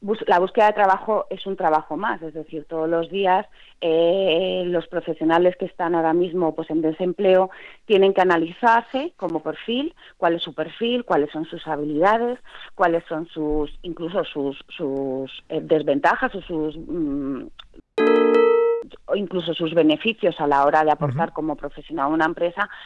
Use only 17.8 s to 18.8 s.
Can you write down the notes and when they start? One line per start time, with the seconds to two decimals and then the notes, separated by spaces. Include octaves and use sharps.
17.98 A#3 D4 F#4 A4
18.07 A#4
18.16 A4
18.35 A#4